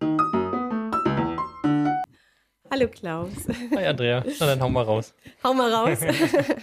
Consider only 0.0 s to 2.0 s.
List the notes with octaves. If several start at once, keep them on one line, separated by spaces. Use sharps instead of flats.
D#3
D#6
F#2
B3
A3
E6
C#2
E2
C6
D3
F#5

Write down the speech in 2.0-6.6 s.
Hallo Klaus. Hi Andrea, na dann hau mal raus. Hau mal raus.